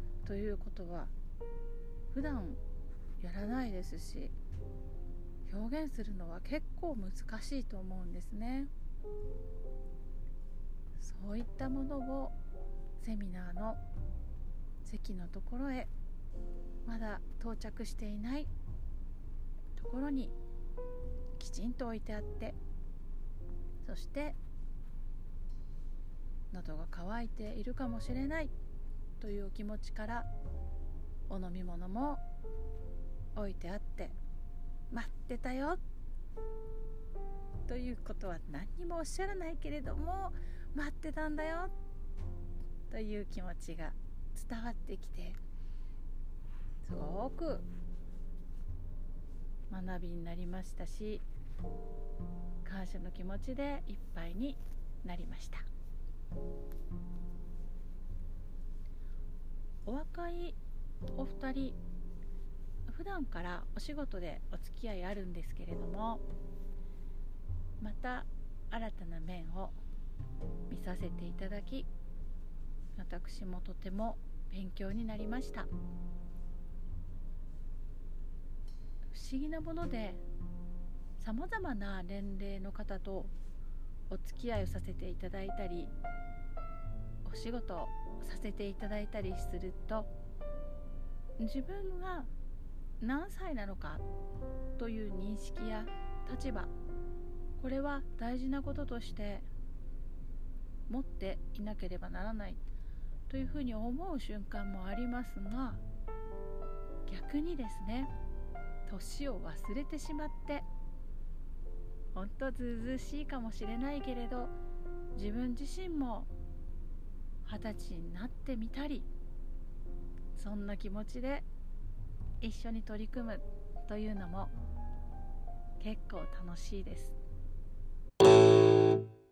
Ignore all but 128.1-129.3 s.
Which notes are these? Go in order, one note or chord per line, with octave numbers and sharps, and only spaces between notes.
A1 A2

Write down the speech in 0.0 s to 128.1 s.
ということは普段やらないですし表現するのは結構難しいと思うんですね。そういったものをセミナーの席のところへまだ到着していないところにきちんと置いてあってそして喉が渇いているかもしれないというお気持ちからお飲み物も置いてあって待ってたよ。ということは何にもおっしゃらないけれども待ってたんだよという気持ちが伝わってきてすごく学びになりましたし感謝の気持ちでいっぱいになりました。お若いお二人普段からお仕事でお付き合いあるんですけれどもまた新たな面を見させていただき私もとても勉強になりました。不思議なものでさまざまな年齢の方とお付き合いをさせていただいたりお仕事をさせていただいたりすると自分が何歳なのかという認識や立場これは大事なこととして持っていなければならないというふうに思う瞬間もありますが逆にですね年を忘れてしまってほんとずうずうしいかもしれないけれど自分自身も二十歳になってみたりそんな気持ちで一緒に取り組むというのも結構楽しいです。